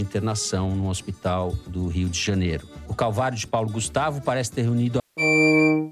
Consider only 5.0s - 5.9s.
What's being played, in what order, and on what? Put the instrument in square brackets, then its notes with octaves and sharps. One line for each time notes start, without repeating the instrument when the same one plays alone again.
[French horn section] D#3 [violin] D7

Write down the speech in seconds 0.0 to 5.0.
internação no hospital do Rio de Janeiro. O calvário de Paulo Gustavo parece ter reunido